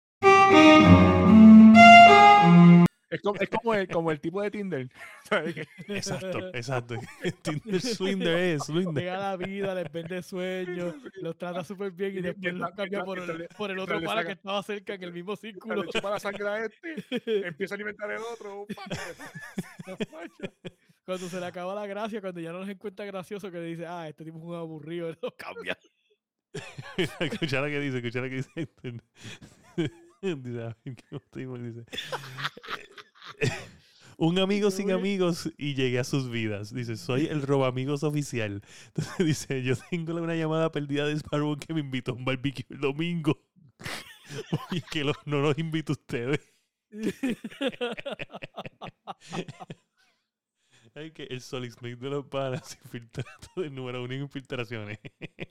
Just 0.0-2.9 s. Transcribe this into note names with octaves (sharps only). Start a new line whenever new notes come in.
G4
D#4
F#2
A3
F5
G#4
F3